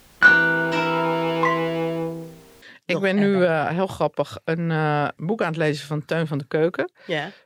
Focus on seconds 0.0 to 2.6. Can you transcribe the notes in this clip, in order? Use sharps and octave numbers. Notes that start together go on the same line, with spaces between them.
E3 C4 G4 A#4 F#6
E4 A#4 E5
C6 B6